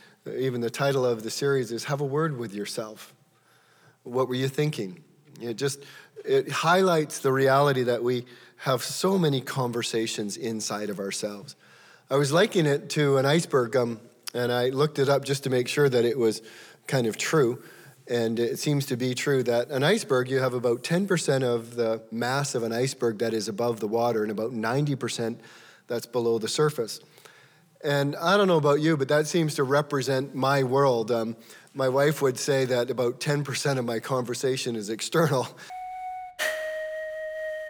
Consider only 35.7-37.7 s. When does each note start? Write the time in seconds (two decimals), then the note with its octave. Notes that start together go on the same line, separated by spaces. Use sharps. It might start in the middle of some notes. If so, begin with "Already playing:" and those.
Already playing: F#5
36.39 D#5